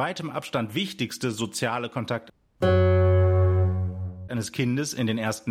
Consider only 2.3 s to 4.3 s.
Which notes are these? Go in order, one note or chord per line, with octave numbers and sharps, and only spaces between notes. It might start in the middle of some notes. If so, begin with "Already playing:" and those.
F#2 F#3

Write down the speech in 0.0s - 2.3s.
weitem Abstand wichtigste soziale Kontakt